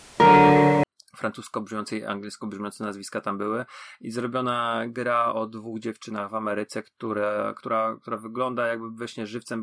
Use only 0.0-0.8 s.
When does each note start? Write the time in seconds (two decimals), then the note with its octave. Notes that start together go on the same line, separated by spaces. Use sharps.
0.20 D3 F#3 A#4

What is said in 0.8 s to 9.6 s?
francusko brzmiące i angielsko brzmiące nazwiska tam były. I zrobiona gra o dwóch dziewczynach w Ameryce, które, która, która wygląda jakby właśnie żywcem